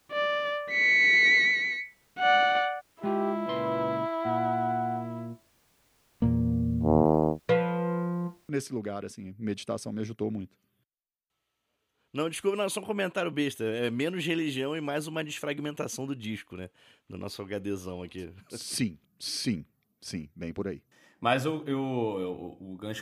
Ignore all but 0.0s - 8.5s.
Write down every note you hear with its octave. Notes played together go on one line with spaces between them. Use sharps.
D5
B6 C#7
D5 F#5
G#3 E4 F4 G4
C#2 A#2 B4 C6
A#2 F#5
E2 A#2 A#3
D#2
F3 B4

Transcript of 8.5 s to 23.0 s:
nesse lugar, assim, meditação me ajudou muito. Não, desculpa, não, só um comentário besta. É menos religião e mais uma desfragmentação do disco, né? Do nosso HDzão aqui. Sim, sim, sim, bem por aí. Mas o, o, o, o gancho